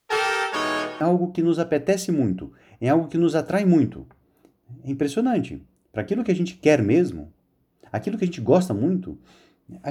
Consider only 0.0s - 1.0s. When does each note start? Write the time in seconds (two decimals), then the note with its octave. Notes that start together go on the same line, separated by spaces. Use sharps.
0.10 G4 A4 A#4
0.54 B2 E3 G#3 D#4 C#5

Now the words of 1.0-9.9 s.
algo que nos apetece muito, em algo que nos atrai muito. É impressionante. Para aquilo que a gente quer mesmo, aquilo que a gente gosta muito, a